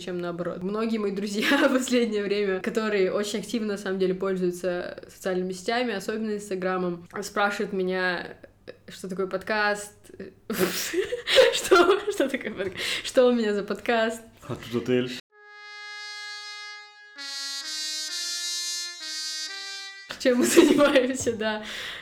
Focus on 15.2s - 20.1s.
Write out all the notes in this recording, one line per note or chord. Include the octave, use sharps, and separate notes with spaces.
G#4
C#4
D#4
F4
D#4
G4